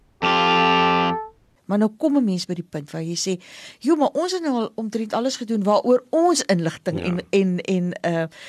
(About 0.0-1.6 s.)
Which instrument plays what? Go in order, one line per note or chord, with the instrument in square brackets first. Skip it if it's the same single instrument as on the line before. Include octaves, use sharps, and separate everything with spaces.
[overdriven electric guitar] F2 F4 [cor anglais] G4 [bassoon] A4